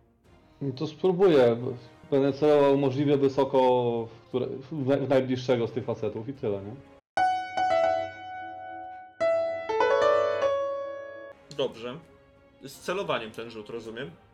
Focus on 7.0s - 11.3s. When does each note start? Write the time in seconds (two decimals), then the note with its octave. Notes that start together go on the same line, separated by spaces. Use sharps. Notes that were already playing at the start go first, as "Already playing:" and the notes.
7.17 F#5
7.57 F#5
7.70 E5
7.84 F#5
9.21 E5
9.69 A4
9.80 B4
9.90 C#5
10.02 D5
10.42 C#5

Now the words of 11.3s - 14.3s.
Dobrze. Z celowaniem ten rzut, rozumiem?